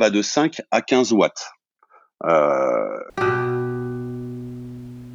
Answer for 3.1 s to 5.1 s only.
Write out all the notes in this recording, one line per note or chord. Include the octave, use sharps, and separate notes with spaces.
B2 G4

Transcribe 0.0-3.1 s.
va de 5 à 15 watts. Euh,